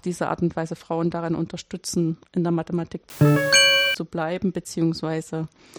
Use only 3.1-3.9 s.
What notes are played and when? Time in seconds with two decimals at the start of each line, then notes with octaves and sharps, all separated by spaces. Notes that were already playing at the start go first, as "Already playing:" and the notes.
3.21 D3 A4
3.36 C#5
3.53 G6 D7 F#7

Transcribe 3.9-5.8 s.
zu bleiben, beziehungsweise